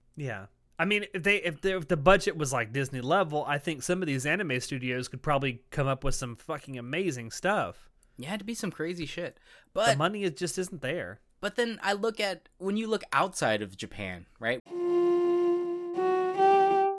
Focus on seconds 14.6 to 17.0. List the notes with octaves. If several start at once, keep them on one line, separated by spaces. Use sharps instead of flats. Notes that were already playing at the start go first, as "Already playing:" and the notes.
F4
F#4
G4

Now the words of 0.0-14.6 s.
Yeah. I mean, if they if, the if the budget was like Disney level, I think some of these anime studios could probably come up with some fucking amazing stuff. Yeah, to be some crazy shit. The But money it just isn't there. but then I look at when you look outside of Japan, right?